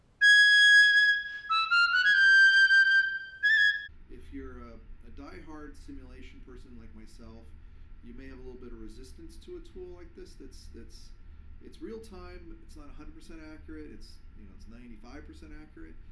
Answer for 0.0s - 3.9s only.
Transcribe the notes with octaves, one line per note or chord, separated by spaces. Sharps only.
G#6
E6
F6
F#6
G#6
G6
G#6
A6
G#6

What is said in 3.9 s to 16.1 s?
if you're a, a diehard simulation person like myself, you may have a little bit of resistance to a tool like this. That's that's it's real time. It's not 100% accurate. It's you know it's 95% accurate.